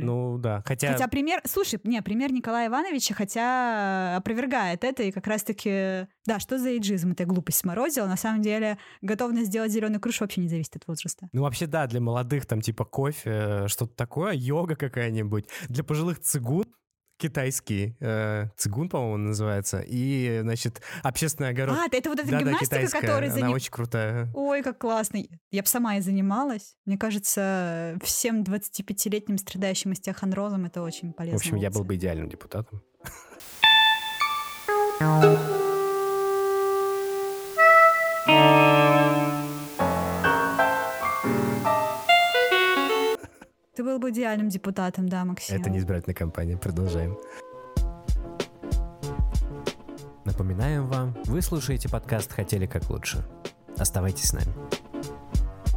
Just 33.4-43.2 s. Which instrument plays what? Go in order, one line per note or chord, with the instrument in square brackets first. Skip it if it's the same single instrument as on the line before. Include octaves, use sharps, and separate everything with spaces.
[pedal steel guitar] A5
[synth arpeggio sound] D6 C#7
[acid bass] G#4
D#3
[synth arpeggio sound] G#4 F#5 E6
[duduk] G4
[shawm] E5
[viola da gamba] D3 [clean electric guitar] D#4
[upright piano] F1 F2 C#5 G#5
A1 A#4 C#6 F#6 G6 E7
C5 E5 G5 A5 G6
C#6 D6 C7
G2 A#2 C#3
D#5 E5 A5 D6
[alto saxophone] F5
B4
F#4
C#4
A4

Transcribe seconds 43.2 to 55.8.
Ты был бы идеальным депутатом, да, Максим. Это не избирательная кампания. Продолжаем. Напоминаем вам, вы слушаете подкаст «Хотели как лучше». Оставайтесь с нами.